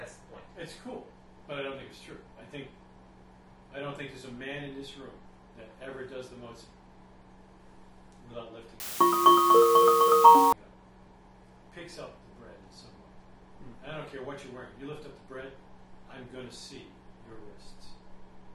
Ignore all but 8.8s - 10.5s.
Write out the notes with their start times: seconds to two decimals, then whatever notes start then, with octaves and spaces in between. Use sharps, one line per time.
9.01 F4 C#6
9.13 D#6
9.26 F4 C#6
9.37 D#6
9.50 A#4 C#6
9.62 D#6
9.75 C#6
9.82 A#4
9.88 D#6
10.01 C#6
10.08 A#4 D#6
10.24 A#5 C#6
10.35 C#4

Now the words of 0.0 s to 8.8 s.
that's the point. It's cool, but I don't think it's true. I think I don't think there's a man in this room that ever does the Motzi without lifting